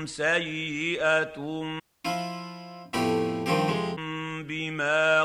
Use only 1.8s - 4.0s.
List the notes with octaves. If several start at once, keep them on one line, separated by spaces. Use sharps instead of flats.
F3 E4 F4
F2 A2 A3 B3 G4 B5
G2 D#3 F3 C4 G4
F2 C3 G#3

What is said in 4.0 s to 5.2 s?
بما